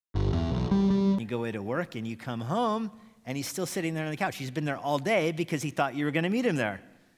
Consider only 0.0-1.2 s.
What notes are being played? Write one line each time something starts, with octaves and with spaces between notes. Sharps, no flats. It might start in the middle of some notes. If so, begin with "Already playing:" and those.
G1
E2
B1
G3
G3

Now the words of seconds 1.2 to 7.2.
you go away to work and you come home and he's still sitting there on the couch. He's been there all day because he thought you were going to meet him there.